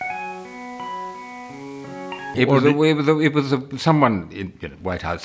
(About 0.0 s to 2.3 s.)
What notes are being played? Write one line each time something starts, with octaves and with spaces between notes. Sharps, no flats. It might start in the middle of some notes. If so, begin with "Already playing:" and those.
F#5
F#3 G#5
B3
F#3 B5
B3
C#3
F#3 C#4
A#5
C#3 G#5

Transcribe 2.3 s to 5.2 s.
It was, a, it was, a, it was a, someone in you know, White House